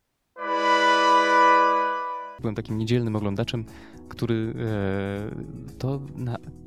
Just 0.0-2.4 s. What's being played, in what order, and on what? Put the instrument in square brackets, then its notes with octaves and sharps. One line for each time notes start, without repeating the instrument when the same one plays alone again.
[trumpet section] G#3 E4 B4 D5 B5